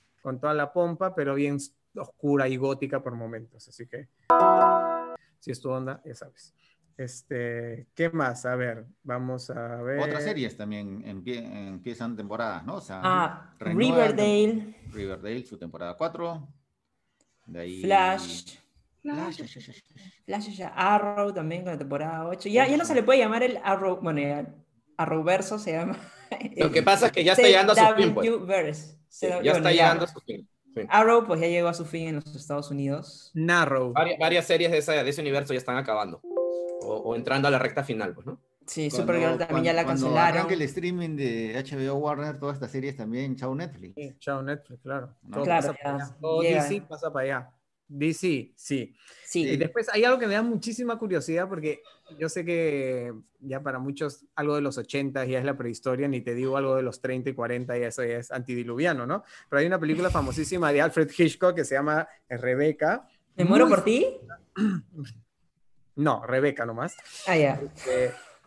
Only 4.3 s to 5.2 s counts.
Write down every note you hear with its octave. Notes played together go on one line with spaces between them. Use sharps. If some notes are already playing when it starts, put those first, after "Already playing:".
Already playing: B3 E4 F#5
F#3 E5
B3 E4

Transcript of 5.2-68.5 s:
si es tu onda, ya sabes. Este, ¿Qué más? A ver, vamos a ver. Otras series también empiezan temporadas, ¿no? O sea, ah, Riverdale. Riverdale, su temporada 4. De ahí... Flash. Flash, Flash, ya. Arrow también con la temporada 8. Ya, ya no se le puede llamar el Arrow, bueno, ya, Arrowverso se llama. Lo que pasa es que ya está llegando a su fin. Pues. ya está llegando a su fin. Arrow pues ya llegó a su fin en los Estados Unidos. Narrow. varias series de, esa, de, ese universo ya están acabando. O, o, entrando a la recta final, pues, ¿no? Sí, Supergirl también ya la cancelaron. que el streaming de HBO Warner, todas estas series también, chao Netflix. Sí, chao Netflix, claro. Todo claro, pasa Todo DC pasa para allá. DC, sí. sí. Y después hay algo que me da muchísima curiosidad porque yo sé que ya para muchos algo de los 80 ya es la prehistoria, ni te digo algo de los 30 y 40 y eso ya es antidiluviano, ¿no? Pero hay una película famosísima de Alfred Hitchcock que se llama Rebeca. ¿Me muero por ti? No, Rebeca nomás. Ah, ya. Este,